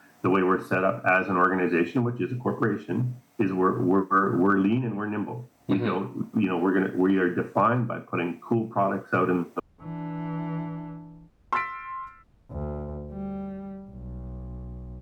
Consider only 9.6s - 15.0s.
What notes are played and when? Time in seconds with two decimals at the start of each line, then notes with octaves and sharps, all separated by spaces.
9.81 E3 D4
11.53 C6 E6 F6 A6 B6 D7
12.51 D2
13.13 G3
13.91 B1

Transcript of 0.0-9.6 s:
the way we're set up as an organization, which is a corporation, is we're we're we're lean and we're nimble. We mm-hmm. don't, you know, we're gonna we are defined by putting cool products out in the